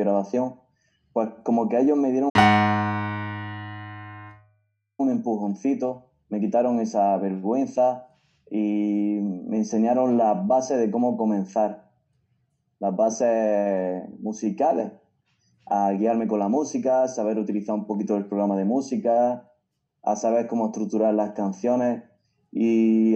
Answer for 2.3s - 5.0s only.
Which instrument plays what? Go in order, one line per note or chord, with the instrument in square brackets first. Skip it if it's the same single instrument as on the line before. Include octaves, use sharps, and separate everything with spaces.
[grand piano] G#2 F#5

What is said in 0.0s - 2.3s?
grabación, pues como que ellos me dieron